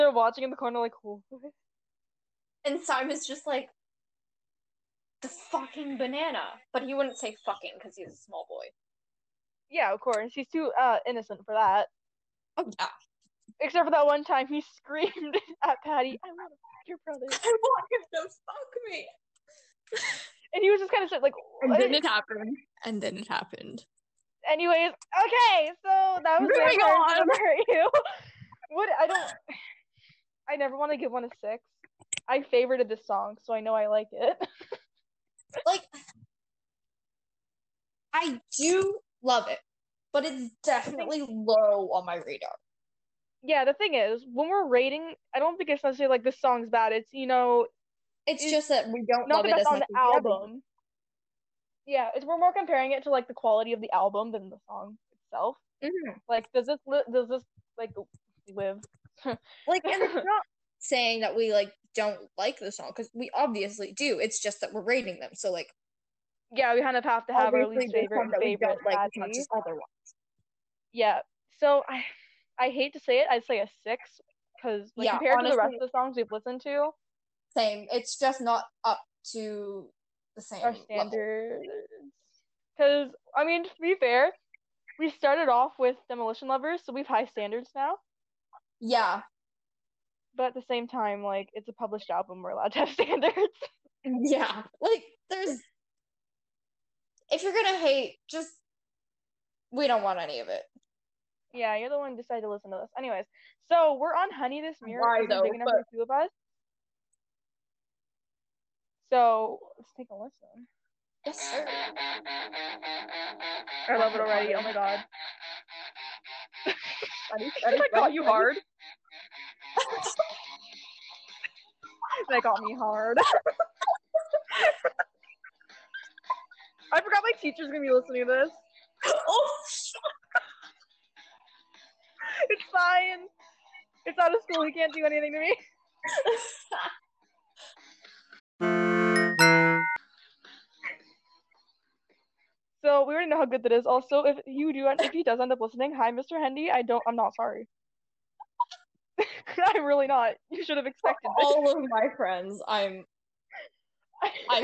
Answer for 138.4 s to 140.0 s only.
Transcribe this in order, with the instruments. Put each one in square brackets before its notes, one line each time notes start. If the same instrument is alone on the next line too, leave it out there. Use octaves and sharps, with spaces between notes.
[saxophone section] F3 A3
[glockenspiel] A#6
[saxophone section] E3 [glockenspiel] A#5 F#6 C7